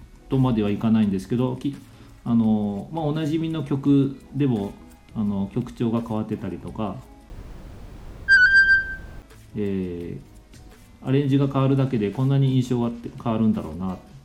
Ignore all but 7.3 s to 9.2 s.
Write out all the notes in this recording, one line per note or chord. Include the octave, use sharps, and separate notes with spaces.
G6
F#6
G6